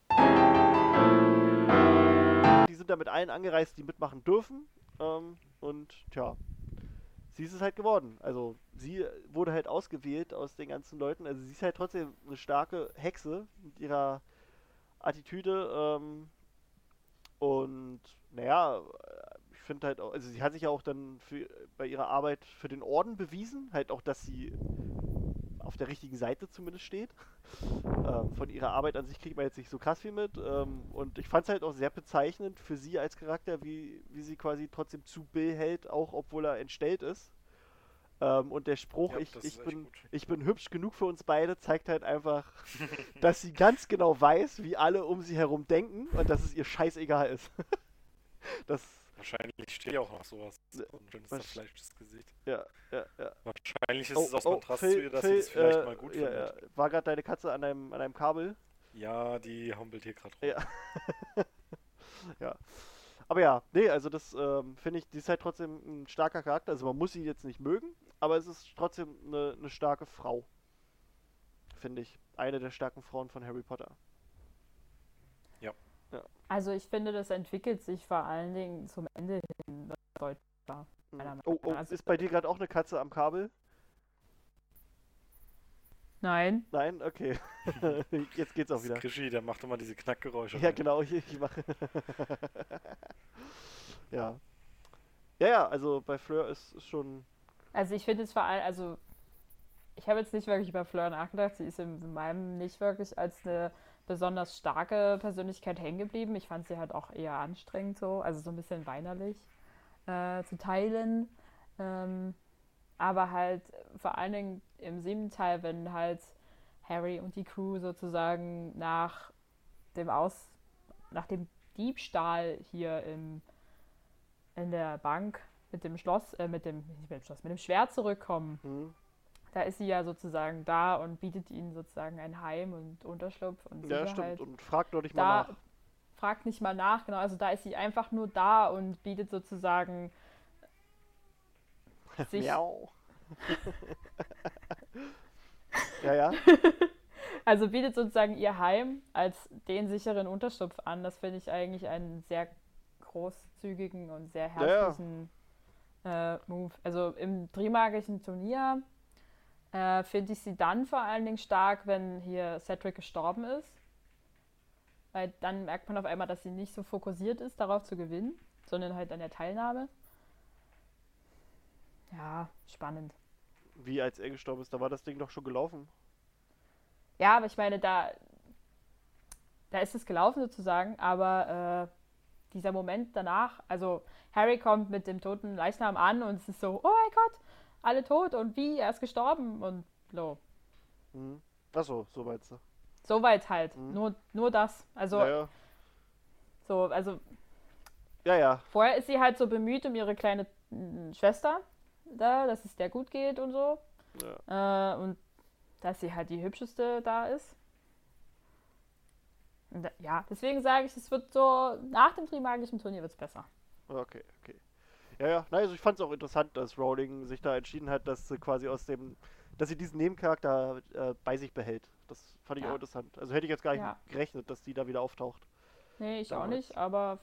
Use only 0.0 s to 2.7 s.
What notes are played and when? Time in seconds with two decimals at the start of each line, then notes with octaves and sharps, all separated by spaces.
0.10 A5
0.17 F2 C3 E3 G#3 C#4 G#5 A#5
0.36 G5 A5
0.55 G5 A5
0.74 A5 B5
0.93 A#2 F3 A3 C#4 E4
1.69 F#2 D#3 G3 B3 E4
2.44 C#3 E3 A3 G5 A5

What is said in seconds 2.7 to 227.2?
die sind da mit allen angereist, die mitmachen dürfen. Ähm, und tja, sie ist es halt geworden. Also sie wurde halt ausgewählt aus den ganzen Leuten. Also sie ist halt trotzdem eine starke Hexe mit ihrer Attitüde. Ähm, und naja, ich finde halt auch, also sie hat sich ja auch dann für, bei ihrer Arbeit für den Orden bewiesen, halt auch, dass sie auf der richtigen Seite zumindest steht. Ähm, von ihrer Arbeit an sich kriegt man jetzt nicht so krass viel mit. Ähm, und ich fand es halt auch sehr bezeichnend für sie als Charakter, wie, wie sie quasi trotzdem zu Bill hält, auch obwohl er entstellt ist. Ähm, und der Spruch, Ja, ich, ich, ist bin, gut. ich bin hübsch genug für uns beide, zeigt halt einfach, dass sie ganz genau weiß, wie alle um sie herum denken und dass es ihr scheißegal ist. das, Wahrscheinlich steht ja auch noch sowas. So ein schönes was- zerfleischtes Gesicht. ja, ja, ja. Wahrscheinlich ist Oh, es aus oh, Kontrast Phil- zu ihr, dass sie das vielleicht äh, mal gut ja, findet. ja. War gerade deine Katze an einem, an einem Kabel? Ja, die humpelt hier gerade rum. Ja. ja. Aber ja, nee, also das ähm, finde ich, die ist halt trotzdem ein starker Charakter. Also man muss sie jetzt nicht mögen, aber es ist trotzdem eine, eine starke Frau. Finde ich. Eine der starken Frauen von Harry Potter. Also ich finde, das entwickelt sich vor allen Dingen zum Ende hin deutlicher. Mhm. Oh, oh. Also- ist bei dir gerade auch eine Katze am Kabel? Nein, Nein? Okay. Jetzt geht's auch Das ist wieder. Krischi, der macht immer diese Knackgeräusche. Ja, rein. genau, ich, ich mache. ja. Ja, ja, also bei Fleur ist, ist schon. also ich finde es vor allem, also ich habe jetzt nicht wirklich über Fleur nachgedacht. Sie ist in meinem nicht wirklich als eine besonders starke Persönlichkeit hängen geblieben. Ich fand sie halt auch eher anstrengend so, also so ein bisschen weinerlich äh, zu teilen. Ähm, aber halt vor allen Dingen im siebten Teil, wenn halt Harry und die Crew sozusagen nach dem Aus, nach dem Diebstahl hier im, in der Bank mit dem Schloss, äh, mit dem, nicht mit dem Schloss, mit dem Schwert zurückkommen. Hm, Da ist sie ja sozusagen da und bietet ihnen sozusagen ein Heim und Unterschlupf und ja, Sicherheit. stimmt. Und fragt doch nicht mal da nach. fragt nicht mal nach, genau. Also da ist sie einfach nur da und bietet sozusagen sich. Miau. ja, ja. Also bietet sozusagen ihr Heim als den sicheren Unterschlupf an. Das finde ich eigentlich einen sehr großzügigen und sehr Ja, ja. herzlichen Äh, Move. Also im Trimagischen Turnier äh, finde ich sie dann vor allen Dingen stark, wenn hier Cedric gestorben ist. Weil dann merkt man auf einmal, dass sie nicht so fokussiert ist, darauf zu gewinnen, sondern halt an der Teilnahme. Ja, spannend. Wie als er gestorben ist, da war das Ding doch schon gelaufen. Ja, aber ich meine, da, da ist es gelaufen sozusagen, aber äh, dieser Moment danach, also Harry kommt mit dem toten Leichnam an und es ist so, oh mein Gott, alle tot und wie, er ist gestorben und so. Mhm. Achso, so meinst du. Soweit halt. Mhm. Nur, nur das. Also, ja, ja. so, also ja, ja. vorher ist sie halt so bemüht um ihre kleine mm, Schwester, da, dass es der gut geht und so. ja. Äh, und dass sie halt die hübscheste da ist. Da- ja, deswegen sage ich, es wird so, nach dem Trimagischen Turnier wird es besser. Okay, okay. Ja, ja. Nein, also ich fand es auch interessant, dass Rowling sich da entschieden hat, dass sie quasi aus dem, dass sie diesen Nebencharakter äh, bei sich behält. Das fand ich Ja. auch interessant. Also hätte ich jetzt gar nicht Ja. gerechnet, dass die da wieder auftaucht. Nee, ich auch Damals. nicht, aber